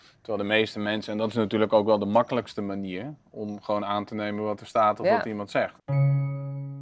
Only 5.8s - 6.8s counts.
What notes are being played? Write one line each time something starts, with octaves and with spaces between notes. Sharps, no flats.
C#3 C#7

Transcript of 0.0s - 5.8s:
Terwijl de meeste mensen, en dat is natuurlijk ook wel de makkelijkste manier, om gewoon aan te nemen wat er staat of wat iemand zegt.